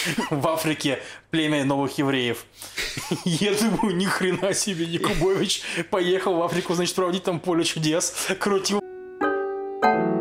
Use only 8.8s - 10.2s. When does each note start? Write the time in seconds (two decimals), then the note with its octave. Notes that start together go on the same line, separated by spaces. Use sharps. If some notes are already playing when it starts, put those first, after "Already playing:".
Already playing: F#4
9.21 D4 G4 A4 C#5
9.82 A3 A4 C#5 F#5 A5
9.93 E3
9.98 F#3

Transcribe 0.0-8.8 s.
в Африке племя новых евреев». Я думаю, ни хрена себе, Якубович поехал в Африку, значит, проводить там поле чудес, крутил